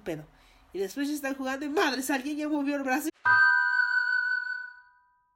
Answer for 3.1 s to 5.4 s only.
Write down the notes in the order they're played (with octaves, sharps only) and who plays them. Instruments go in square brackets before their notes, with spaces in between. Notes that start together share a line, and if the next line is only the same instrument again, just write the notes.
[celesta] B5 D#6 G6 [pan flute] F#6